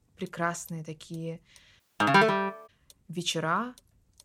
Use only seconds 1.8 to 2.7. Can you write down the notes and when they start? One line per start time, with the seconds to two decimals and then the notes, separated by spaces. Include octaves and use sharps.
2.00 G#2
2.07 C#3
2.14 G3
2.21 A3
2.28 G3